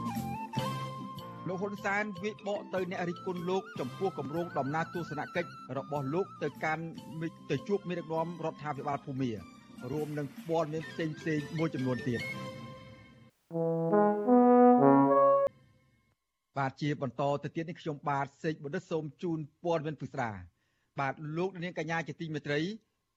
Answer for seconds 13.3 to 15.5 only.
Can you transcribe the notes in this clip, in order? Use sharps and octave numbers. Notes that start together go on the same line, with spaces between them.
E3
G#3
B3
C#3
C#5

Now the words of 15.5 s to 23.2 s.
បាទជាបន្តទៅទៀតនេះខ្ញុំបាទសេកបណ្ឌិតសូមជូនព័ត៌មានពិស្ដាបាទលោកនាងកញ្ញាជាទីមេត្រី